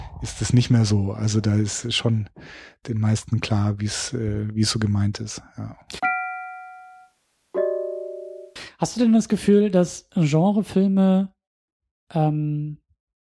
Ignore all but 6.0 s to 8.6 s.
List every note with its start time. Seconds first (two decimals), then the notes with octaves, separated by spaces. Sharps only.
6.03 F#5 F6 B6 D7
7.54 F#4 G4 D5 D#5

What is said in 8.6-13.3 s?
Hast du denn das Gefühl, dass Genrefilme, ähm,